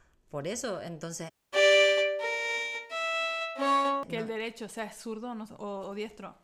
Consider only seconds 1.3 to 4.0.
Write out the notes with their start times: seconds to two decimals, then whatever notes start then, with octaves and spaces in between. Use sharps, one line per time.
1.54 G4 D5
2.21 A#4
2.91 E5
3.57 C#4 C#5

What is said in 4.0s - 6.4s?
Que no- el derecho sea zurdo no- o, o diestro.